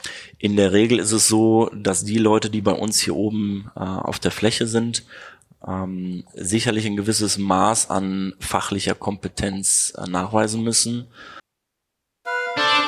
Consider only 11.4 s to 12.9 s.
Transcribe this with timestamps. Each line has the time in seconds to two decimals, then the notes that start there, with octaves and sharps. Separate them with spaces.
12.26 B4 F5
12.58 D4 A4 C5 D5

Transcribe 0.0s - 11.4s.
in der Regel ist es so, dass die Leute, die bei uns hier oben äh, auf der Fläche sind, ähm, sicherlich ein gewisses Maß an fachlicher Kompetenz äh, nachweisen müssen.